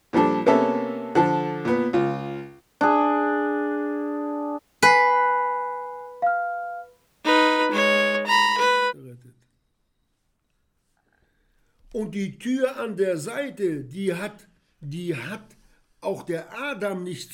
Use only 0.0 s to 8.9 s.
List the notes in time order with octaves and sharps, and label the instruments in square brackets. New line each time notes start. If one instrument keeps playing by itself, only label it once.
[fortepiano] A#2 F3 G3 D4 A4
C3 A#3 B3 C#4 A4 E5
D3 F3 A4
A#2 B3
C#2 F4
[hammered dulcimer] D4 G#4
[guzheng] B4 [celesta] G#5 F#6 C7
[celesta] F5 F6
[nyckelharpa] D#4 B4
G#3 C#5
A#5 B5
B4